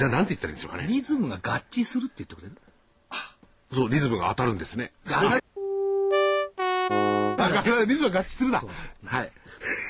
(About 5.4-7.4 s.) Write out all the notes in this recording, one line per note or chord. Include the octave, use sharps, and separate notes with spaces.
G4
D5
F#4
G#2 F#4